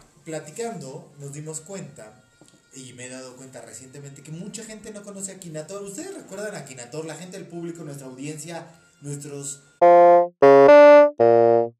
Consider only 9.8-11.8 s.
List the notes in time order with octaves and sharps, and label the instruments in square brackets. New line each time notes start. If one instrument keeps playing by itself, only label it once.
[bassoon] F3
C#3
D4
A#2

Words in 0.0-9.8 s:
platicando nos dimos cuenta y me he dado cuenta recientemente que mucha gente no conoce a Akinator. ¿Ustedes recuerdan a Akinator? La gente del público, nuestra audiencia, nuestros